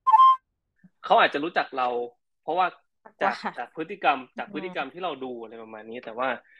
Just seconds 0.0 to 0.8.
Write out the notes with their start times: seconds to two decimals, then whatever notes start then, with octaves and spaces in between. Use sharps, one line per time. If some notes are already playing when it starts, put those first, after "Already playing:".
0.07 C6
0.12 A5
0.17 C6